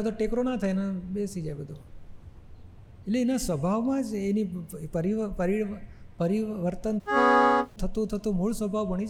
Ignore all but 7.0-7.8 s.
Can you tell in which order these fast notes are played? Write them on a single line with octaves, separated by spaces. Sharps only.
G#4 C#4 B3